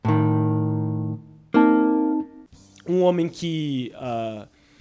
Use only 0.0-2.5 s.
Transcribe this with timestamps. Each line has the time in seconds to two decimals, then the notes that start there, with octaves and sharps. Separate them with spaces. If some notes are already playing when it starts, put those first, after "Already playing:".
0.05 A2 D#3
1.54 A#3 C4 D#4 A5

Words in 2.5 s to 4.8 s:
um homem que, ah,